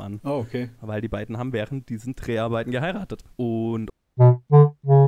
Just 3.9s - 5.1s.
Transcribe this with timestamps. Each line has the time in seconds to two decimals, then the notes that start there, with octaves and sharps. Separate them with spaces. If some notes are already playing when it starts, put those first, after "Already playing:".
4.19 B2
4.52 D3
4.86 C#3